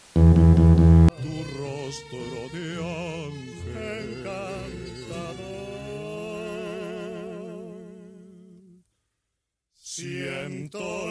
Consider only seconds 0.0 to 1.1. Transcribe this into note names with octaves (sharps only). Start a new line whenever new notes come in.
E2
E2
E2
E2